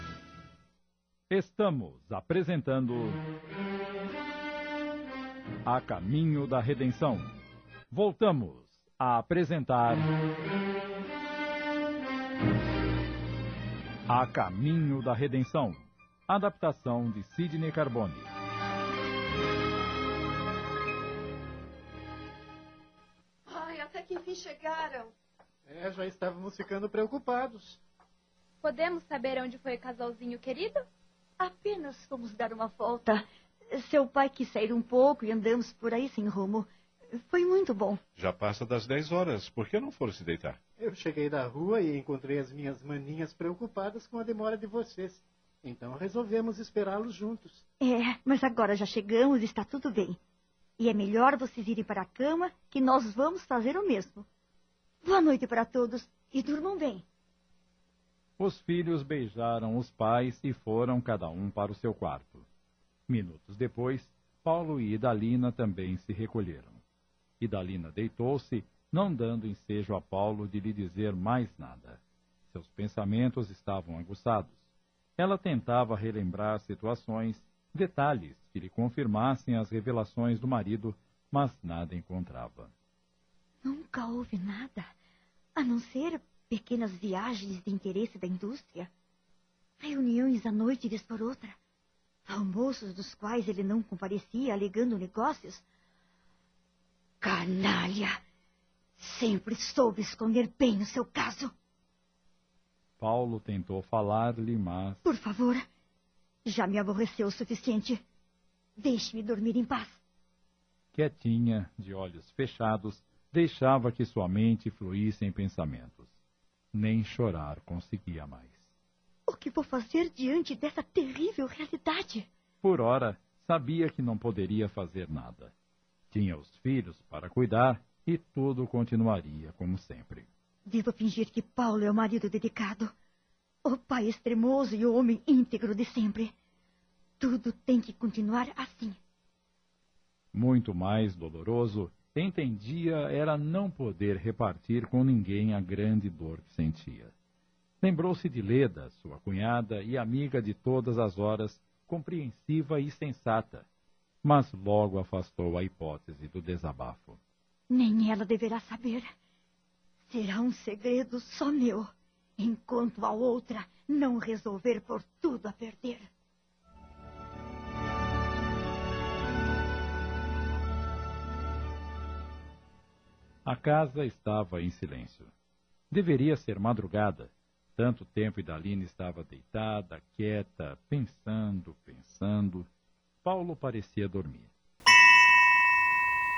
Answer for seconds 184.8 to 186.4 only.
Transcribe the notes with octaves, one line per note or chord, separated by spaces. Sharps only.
B5 C6 A#6 B6 C#7 E7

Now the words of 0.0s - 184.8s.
Estamos apresentando. A Caminho da Redenção. Voltamos a apresentar. A Caminho da Redenção. Adaptação de Sidney Carbone. Ai, até que enfim chegaram. É, já estávamos ficando preocupados. Podemos saber onde foi o casalzinho querido? Apenas fomos dar uma volta. Seu pai quis sair um pouco e andamos por aí sem rumo. Foi muito bom. Já passa das 10 horas. Por que não foram se deitar? Eu cheguei da rua e encontrei as minhas maninhas preocupadas com a demora de vocês. Então resolvemos esperá-los juntos. É, mas agora já chegamos e está tudo bem. E é melhor vocês irem para a cama que nós vamos fazer o mesmo. Boa noite para todos e durmam bem. Os filhos beijaram os pais e foram cada um para o seu quarto. Minutos depois, Paulo e Idalina também se recolheram. Idalina deitou-se, não dando ensejo a Paulo de lhe dizer mais nada. Seus pensamentos estavam aguçados. Ela tentava relembrar situações, detalhes que lhe confirmassem as revelações do marido, mas nada encontrava. Nunca houve nada, a não ser pequenas viagens de interesse da indústria. Reuniões à noite vez por outra. Almoços dos quais ele não comparecia, alegando negócios. Canalha! Sempre soube esconder bem o seu caso. Paulo tentou falar-lhe, mas. Por favor, já me aborreceu o suficiente. Deixe-me dormir em paz. Quietinha, de olhos fechados, deixava que sua mente fluísse em pensamentos. Nem chorar conseguia mais. O que vou fazer diante dessa terrível realidade? Por ora, sabia que não poderia fazer nada. Tinha os filhos para cuidar e tudo continuaria como sempre. Devo fingir que Paulo é o marido dedicado, o pai extremoso e o homem íntegro de sempre. Tudo tem que continuar assim. Muito mais doloroso, entendia era não poder repartir com ninguém a grande dor que sentia. Lembrou-se de Leda, sua cunhada e amiga de todas as horas, compreensiva e sensata, mas logo afastou a hipótese do desabafo. Nem ela deverá saber. Será um segredo só meu, enquanto a outra não resolver por tudo a perder. A casa estava em silêncio. Deveria ser madrugada. Tanto tempo Idalina estava deitada, quieta, pensando, pensando. Paulo parecia dormir.